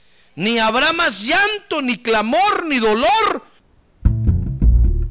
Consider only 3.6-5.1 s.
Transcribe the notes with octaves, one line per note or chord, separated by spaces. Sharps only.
A2
D#1 F2
C2
F1 A#1
D1 F4